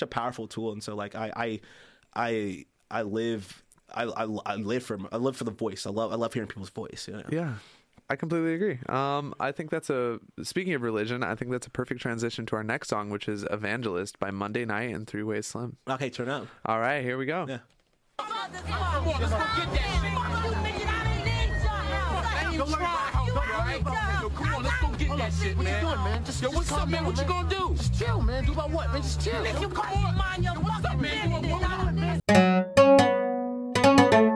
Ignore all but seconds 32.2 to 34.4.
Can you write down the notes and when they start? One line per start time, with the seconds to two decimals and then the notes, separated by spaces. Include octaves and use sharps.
32.29 G#3
32.35 F#3
32.77 C#4
32.99 B3
33.75 B3
33.84 C#4
33.98 B3
34.12 A3